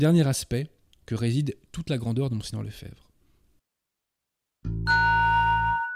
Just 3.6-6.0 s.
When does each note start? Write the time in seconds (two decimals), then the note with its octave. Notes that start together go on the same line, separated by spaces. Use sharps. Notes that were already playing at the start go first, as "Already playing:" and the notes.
4.65 A1
4.87 A#5 F#6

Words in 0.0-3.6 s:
dernier aspect que réside toute la grandeur de Monseigneur Lefebvre.